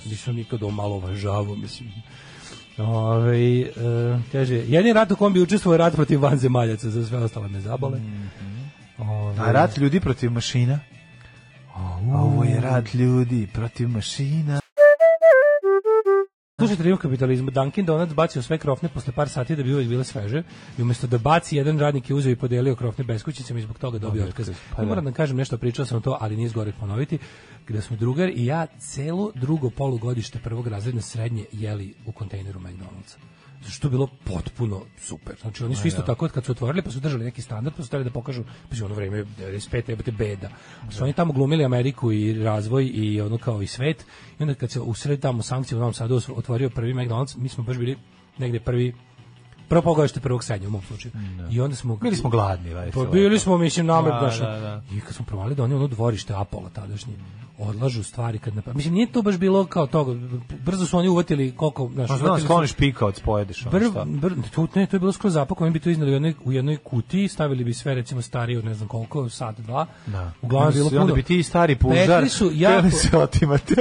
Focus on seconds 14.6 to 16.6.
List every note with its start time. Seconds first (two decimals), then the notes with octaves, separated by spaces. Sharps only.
14.78 D5
15.00 E5
15.21 E5
15.32 C5
15.42 D5
15.63 G4
15.85 A4
16.05 G4